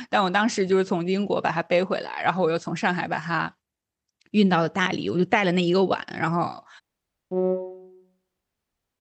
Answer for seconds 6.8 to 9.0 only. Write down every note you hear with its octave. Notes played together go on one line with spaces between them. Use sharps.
F#3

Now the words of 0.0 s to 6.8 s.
但我当时就是从英国把它背回来，然后我又从上海把它运到了大理，我就带了那一个碗，然后